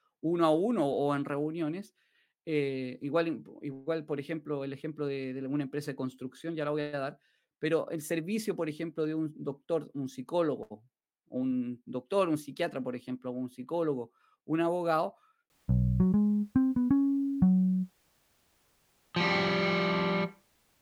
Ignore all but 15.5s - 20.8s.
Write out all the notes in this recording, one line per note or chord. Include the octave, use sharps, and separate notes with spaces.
B1
F#3
G#3
C4
B3
C#4
F#3
F3 G3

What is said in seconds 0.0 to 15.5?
uno a uno o en reuniones. Eh, igual, igual, por ejemplo, el ejemplo de, de una empresa de construcción, ya la voy a dar, pero el servicio, por ejemplo, de un doctor, un psicólogo, un doctor, un psiquiatra, por ejemplo, un psicólogo, un abogado,